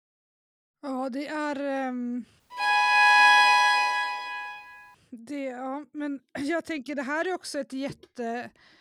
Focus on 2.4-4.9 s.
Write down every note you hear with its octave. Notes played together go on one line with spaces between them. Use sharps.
G#5 B5